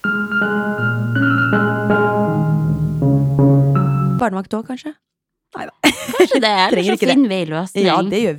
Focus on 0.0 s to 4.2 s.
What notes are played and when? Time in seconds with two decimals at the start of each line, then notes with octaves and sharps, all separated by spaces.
0.04 G#3 F6
0.32 F6
0.42 G#3 F#6
0.78 A#2 F6
1.15 C#4 F#6
1.22 F6
1.30 E6
1.38 F6
1.53 G#3 F#6
1.90 G#3 F6
2.27 D#3
2.64 D2
3.02 C#3
3.39 C#3
3.75 F#3 E6